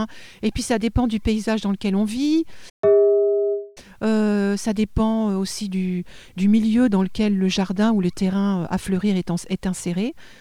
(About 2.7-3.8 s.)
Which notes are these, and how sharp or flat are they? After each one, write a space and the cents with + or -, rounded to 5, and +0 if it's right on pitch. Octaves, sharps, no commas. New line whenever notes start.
G#4 -45 E5 -45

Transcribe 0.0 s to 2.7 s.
Hein. Et puis, ça dépend du paysage dans lequel on vit.